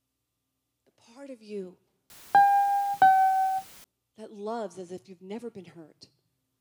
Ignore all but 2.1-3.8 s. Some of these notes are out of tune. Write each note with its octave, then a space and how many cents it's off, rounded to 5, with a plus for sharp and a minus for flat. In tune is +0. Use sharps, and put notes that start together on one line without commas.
G5 +40
G5 -45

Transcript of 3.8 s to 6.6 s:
that loves as if you've never been hurt,